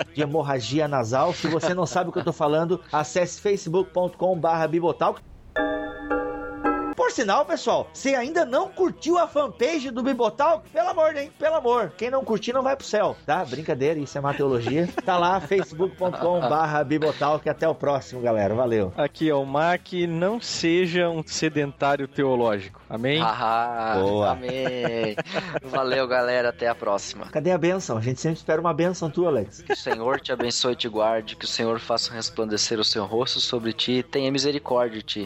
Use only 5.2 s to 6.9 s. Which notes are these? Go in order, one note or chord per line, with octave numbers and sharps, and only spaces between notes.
D4 G#4 B4 D#5
D4 G#4 B4 D5
D4 F#4 A#4 D5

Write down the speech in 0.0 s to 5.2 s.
de hemorragia nasal. Se você não sabe o que eu tô falando, acesse facebook.com/bibotalk.